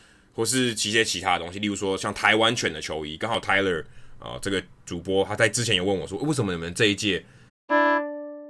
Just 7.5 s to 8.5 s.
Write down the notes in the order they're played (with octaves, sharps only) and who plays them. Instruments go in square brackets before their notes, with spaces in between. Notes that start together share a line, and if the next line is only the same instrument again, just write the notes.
[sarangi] D4 [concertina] E4